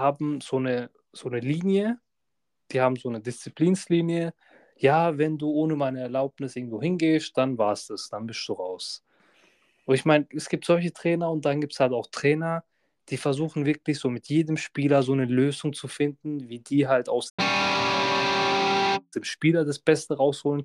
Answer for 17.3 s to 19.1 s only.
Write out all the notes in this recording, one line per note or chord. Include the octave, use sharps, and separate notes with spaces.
G3 C#4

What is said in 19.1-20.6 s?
dem Spieler das Beste rausholen